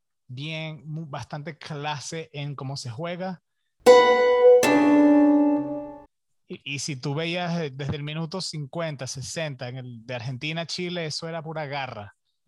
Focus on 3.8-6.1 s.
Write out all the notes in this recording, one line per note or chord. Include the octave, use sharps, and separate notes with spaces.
B4 F#5
C#3 D4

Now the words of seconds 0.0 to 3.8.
bien, bastante clase en cómo se juega.